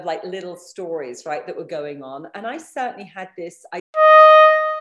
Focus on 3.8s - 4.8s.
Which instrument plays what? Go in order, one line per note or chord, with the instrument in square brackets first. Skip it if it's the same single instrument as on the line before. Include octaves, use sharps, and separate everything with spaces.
[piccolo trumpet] D#5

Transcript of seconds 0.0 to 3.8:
like little stories, right, that were going on. And I certainly had this. I